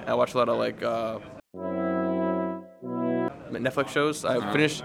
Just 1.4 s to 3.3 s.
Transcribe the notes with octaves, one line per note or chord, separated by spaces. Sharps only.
F#2 F#3 C4 E4
B2 F#3 B3 E4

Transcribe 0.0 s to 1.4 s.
I watch a lot of like uh,